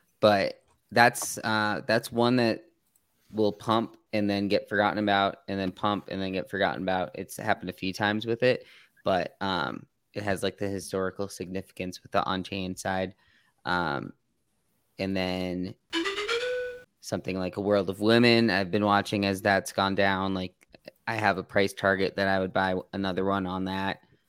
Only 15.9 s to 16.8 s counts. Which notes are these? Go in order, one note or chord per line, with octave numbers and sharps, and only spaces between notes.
E4
G4
G#4
A#4
B4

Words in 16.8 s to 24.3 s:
something like a world of women. I've been watching as that's gone down. Like i have a price target that i would buy another one on that.